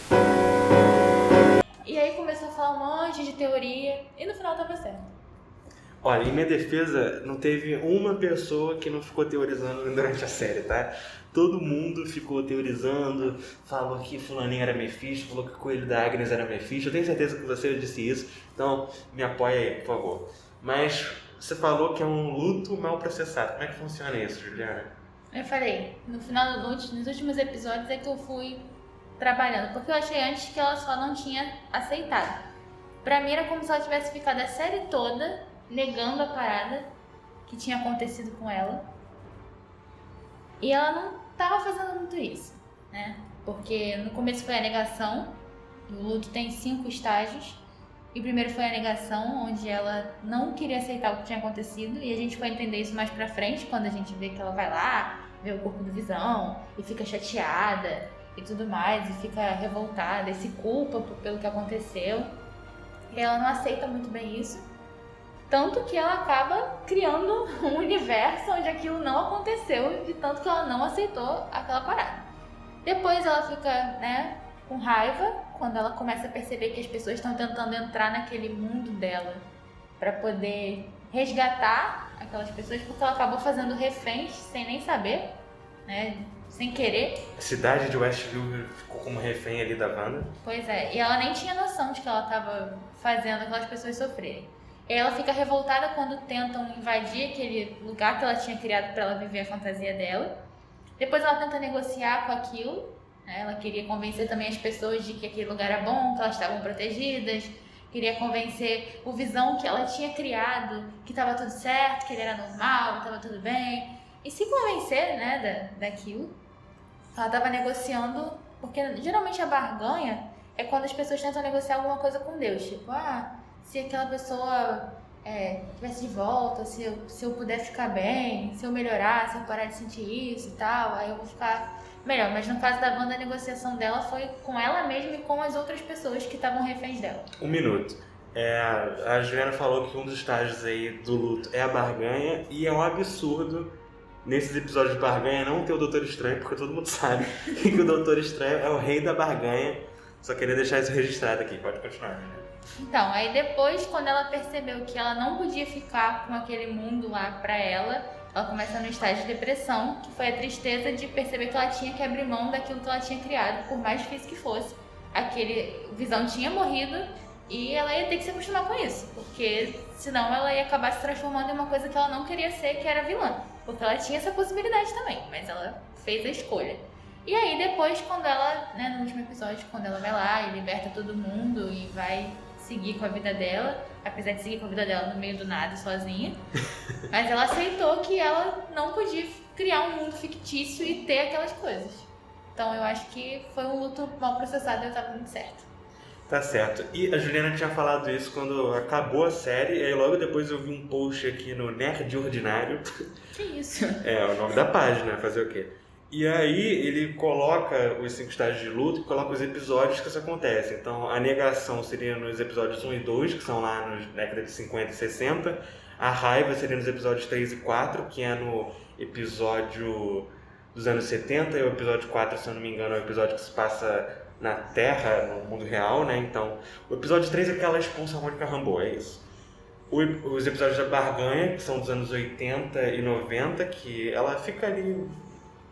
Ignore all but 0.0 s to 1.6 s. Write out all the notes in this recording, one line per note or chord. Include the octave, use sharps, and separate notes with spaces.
G#2 F#3 C#4 F#4 B4
G#2 F#3 C#4 F#4 B4
G#2 F#3 C#4 F#4 B4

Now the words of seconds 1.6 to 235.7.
E aí começou a falar um monte de teoria e no final tava certo. Olha, em minha defesa, não teve uma pessoa que não ficou teorizando durante a série, tá? Todo mundo ficou teorizando, falou que fulaninho era Mephisto, falou que o coelho da Agnes era Mephisto. Eu tenho certeza que você disse isso, então me apoia aí, por favor. Mas você falou que é um luto mal processado. Como é que funciona isso, Juliana? Eu falei, no final, no ulti- nos últimos episódios é que eu fui trabalhando, porque eu achei antes que ela só não tinha aceitado. Pra mim era como se ela tivesse ficado a série toda negando a parada que tinha acontecido com ela. E ela não tava fazendo muito isso, né? Porque no começo foi a negação, o luto tem cinco estágios. E o primeiro foi a negação, onde ela não queria aceitar o que tinha acontecido, e a gente vai entender isso mais pra frente, quando a gente vê que ela vai lá, vê o corpo do Visão, e fica chateada e tudo mais, e fica revoltada, e se culpa pelo que aconteceu. E ela não aceita muito bem isso. Tanto que ela acaba criando um universo onde aquilo não aconteceu, de tanto que ela não aceitou aquela parada. Depois ela fica, né, com raiva quando ela começa a perceber que as pessoas estão tentando entrar naquele mundo dela para poder resgatar aquelas pessoas, porque ela acabou fazendo reféns sem nem saber, né, sem querer. A cidade de Westview ficou como refém ali da Wanda. Pois é, e ela nem tinha noção de que ela estava fazendo aquelas pessoas sofrerem. Ela fica revoltada quando tentam invadir aquele lugar que ela tinha criado para ela viver a fantasia dela. Depois ela tenta negociar com aquilo. né? Ela queria convencer também as pessoas de que aquele lugar era bom, que elas estavam protegidas. Queria convencer o Visão que ela tinha criado, que estava tudo certo, que ele era normal, estava tudo bem. E se convencer né, da, daquilo. Ela estava negociando, porque geralmente a barganha é quando as pessoas tentam negociar alguma coisa com Deus. Tipo, ah, se aquela pessoa é, tivesse de volta, se eu, se eu puder ficar bem, se eu melhorar, se eu parar de sentir isso e tal, aí eu vou ficar melhor. Mas no caso da Wanda, a negociação dela foi com ela mesma e com as outras pessoas que estavam reféns dela. Um minuto. É, a Juliana falou que um dos estágios aí do luto é a barganha e é um absurdo nesses episódios de barganha não ter o Doutor Estranho, porque todo mundo sabe que o Doutor Estranho é o rei da barganha. Só queria deixar isso registrado aqui, pode continuar. Então, aí depois, quando ela percebeu que ela não podia ficar com aquele mundo lá pra ela, ela começa no estágio de depressão, que foi a tristeza de perceber que ela tinha que abrir mão daquilo que ela tinha criado, por mais difícil que fosse. Aquele Visão tinha morrido e ela ia ter que se acostumar com isso, porque senão ela ia acabar se transformando em uma coisa que ela não queria ser, que era vilã. Porque ela tinha essa possibilidade também, mas ela fez a escolha. E aí depois, quando ela, né, no último episódio, quando ela vai lá e liberta todo mundo e vai seguir com a vida dela, apesar de seguir com a vida dela no meio do nada, sozinha. Mas ela aceitou que ela não podia criar um mundo fictício e ter aquelas coisas. Então eu acho que foi um luto mal processado e eu tava muito certo. Tá certo. E a Juliana tinha falado isso quando acabou a série, e aí logo depois eu vi um post aqui no Nerd Ordinário. Que isso? É, o nome da página, fazer o quê? E aí ele coloca os cinco estágios de luto e coloca os episódios que isso acontece. Então a negação seria nos episódios 1 e 2, que são lá nos décadas de 50 e 60. A raiva seria nos episódios 3 e 4, que é no episódio dos anos 70, e o episódio 4, se eu não me engano, é o episódio que se passa na Terra, no mundo real, né? Então, o episódio 3 é que ela expulsa a Mônica Rambeau, é isso. Os episódios da Barganha, que são dos anos 80 e 90, que ela fica ali.